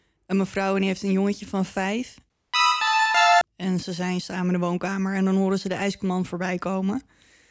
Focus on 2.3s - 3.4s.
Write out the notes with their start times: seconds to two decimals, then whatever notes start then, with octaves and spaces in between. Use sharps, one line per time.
2.54 B5 D#6 E6
2.81 A5
3.14 F5 A5 E6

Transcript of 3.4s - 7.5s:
En ze zijn samen in de woonkamer en dan horen ze de ijskomman voorbij komen.